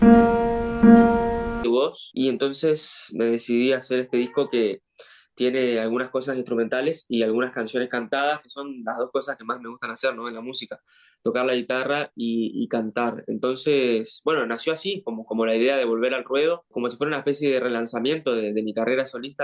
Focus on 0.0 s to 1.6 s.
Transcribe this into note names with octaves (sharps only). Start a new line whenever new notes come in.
A#3
A#3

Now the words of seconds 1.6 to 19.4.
y voz. Y entonces me decidí a hacer este disco que tiene algunas cosas instrumentales y algunas canciones cantadas, que son las dos cosas que más me gustan hacer, ¿no? En la música, tocar la guitarra y, cantar. Entonces, bueno, nació así, como, como la idea de volver al ruedo, como si fuera una especie de relanzamiento de, mi carrera solista